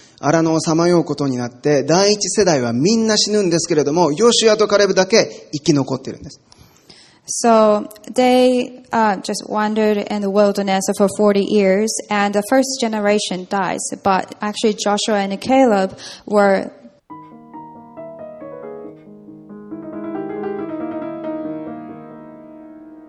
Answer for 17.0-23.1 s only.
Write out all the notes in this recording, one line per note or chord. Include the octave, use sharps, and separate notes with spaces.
D#3 B5
A#3
D#3 A#5
A#3
D#3 E5
A#3 D#5
D#3 C#5
B4
A#3 G#4
D#3
G#3
D#3
G#3
D#3 E4
D#4
G#3 E4
E4
D#3 G4
G#4
G#3
G4
D#3 E4
D#4
A#3 E4
D#4
D#3 E4
A#3 D#4
D#3
A#3
D#3
A#3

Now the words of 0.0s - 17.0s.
荒野をさまようことになって、第一世代はみんな死ぬんですけれども、ヨシュアとカレブだけ生き残っているんです。So they uh, just wandered in the wilderness for 40 years, and the first generation dies. But actually, Joshua and Caleb were